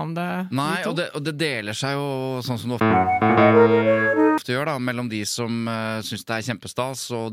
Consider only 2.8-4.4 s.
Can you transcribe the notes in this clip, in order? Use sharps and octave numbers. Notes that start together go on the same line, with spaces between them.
A2
F#2 F#5
F#5
A2 F#5
A#2
A2 D#5
A#4
A#4
C#5
A4
D#4